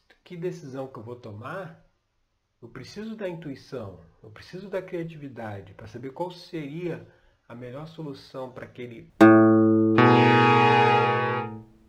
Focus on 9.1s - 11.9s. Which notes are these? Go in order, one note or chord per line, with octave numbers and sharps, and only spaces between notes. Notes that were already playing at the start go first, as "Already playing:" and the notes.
A2
B2 G#4 A#4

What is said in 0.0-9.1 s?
que decisão que eu vou tomar, eu preciso da intuição, eu preciso da criatividade para saber qual seria a melhor solução para aquele,